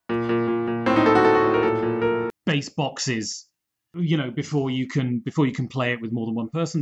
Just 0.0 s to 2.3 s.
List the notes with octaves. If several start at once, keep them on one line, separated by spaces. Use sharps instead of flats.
A#2
A#2
A#2
A#2
A2 C4
D#4
A2 A4
F#4
A2 A4
F#4
A2
A#4
A#2 A4
A#2
A#2 A#4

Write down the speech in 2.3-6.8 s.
base boxes, you know, before you can before you can play it with more than one person.